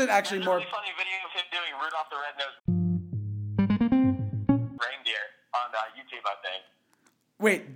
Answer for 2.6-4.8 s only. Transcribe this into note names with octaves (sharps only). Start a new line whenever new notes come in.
G2 F3
G#2
G3
G#3
A#3
C4
G2
G#2
G#2
A#2 C#4